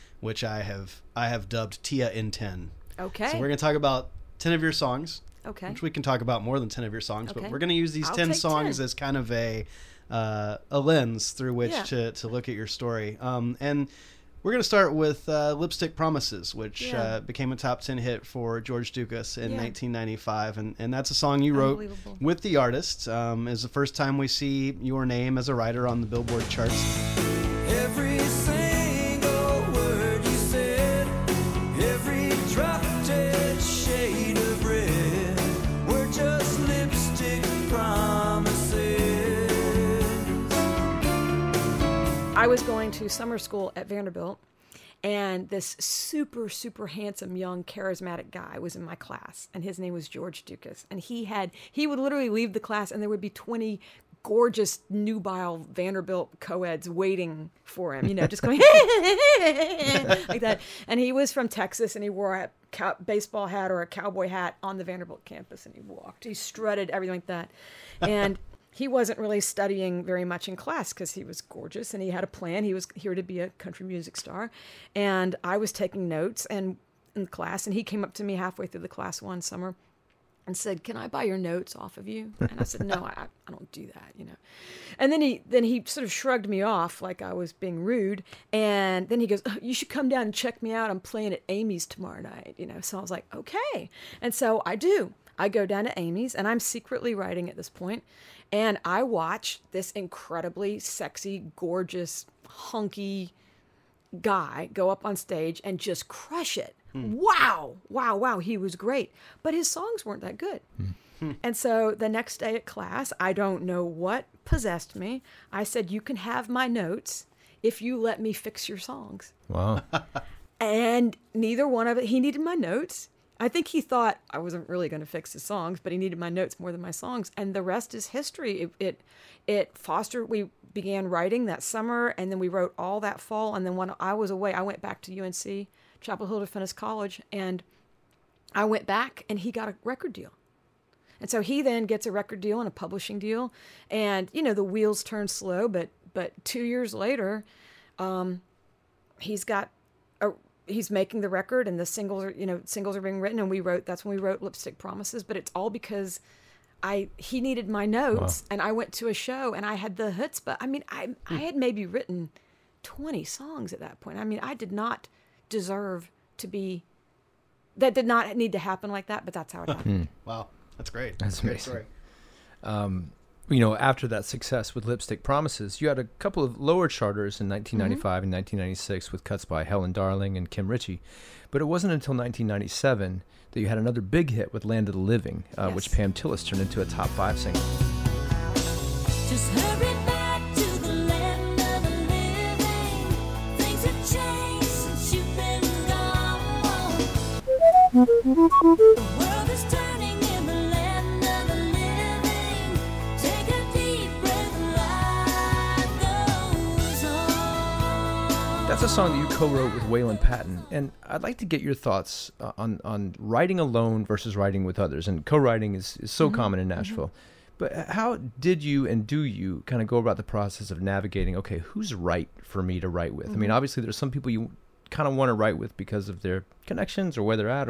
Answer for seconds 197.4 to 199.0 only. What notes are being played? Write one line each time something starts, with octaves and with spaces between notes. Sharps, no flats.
C5
E5
F#5
B3
A#4
C4
E4
C#6
E4
A4